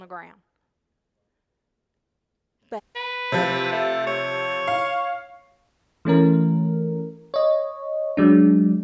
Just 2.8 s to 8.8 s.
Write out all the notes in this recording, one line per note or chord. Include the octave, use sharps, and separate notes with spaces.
B4
C3 F3
A3
C#5
F5
E3 A3 C#4 A#4
C#5 D#5
F#3 G#3 D4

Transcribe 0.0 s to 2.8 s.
the ground. But